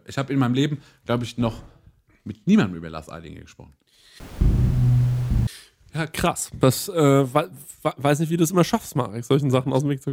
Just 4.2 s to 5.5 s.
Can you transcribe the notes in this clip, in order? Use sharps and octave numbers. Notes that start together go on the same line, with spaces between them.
B2
A#2
B2
A#2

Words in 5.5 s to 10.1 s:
Ja, krass. Das äh, we- we- weiß nicht, wie du es immer schaffst, Marek, solchen Sachen aus dem Weg zu